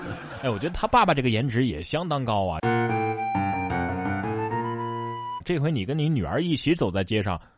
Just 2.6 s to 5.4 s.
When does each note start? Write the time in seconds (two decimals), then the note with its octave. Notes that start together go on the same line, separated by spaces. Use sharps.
2.63 A#2 F#5
2.89 A2 G5
3.16 G5
3.35 G2
3.52 F#2
3.70 F2 F#5
3.89 F#2
3.96 F#5
4.05 G2
4.23 A2 G#5
4.37 A5
4.50 A#2 A#5
4.63 B5
4.78 B5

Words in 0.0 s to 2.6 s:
哎，我觉得他爸爸这个颜值也相当高啊。